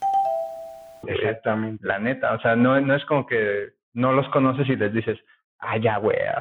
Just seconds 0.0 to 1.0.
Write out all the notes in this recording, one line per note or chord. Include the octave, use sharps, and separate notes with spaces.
G5
G5
E5